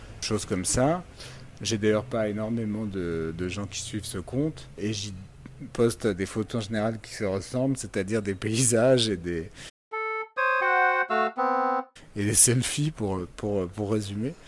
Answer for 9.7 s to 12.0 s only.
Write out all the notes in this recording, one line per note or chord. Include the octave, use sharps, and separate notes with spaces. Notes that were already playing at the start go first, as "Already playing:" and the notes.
A4
C5 C#5 D#6
F#4 C5 F#5 G5
A3 F#4 F5 E6
B3 C4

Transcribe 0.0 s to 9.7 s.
choses comme ça. J'ai d'ailleurs pas énormément de, gens qui suivent ce compte et j'y poste des photos en général qui se ressemblent, c'est-à-dire des paysages et des,